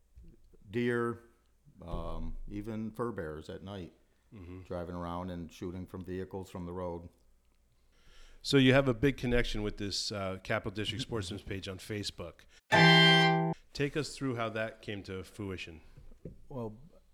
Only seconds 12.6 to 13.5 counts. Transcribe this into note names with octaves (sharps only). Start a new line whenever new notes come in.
E3 G4 G5 A5 C6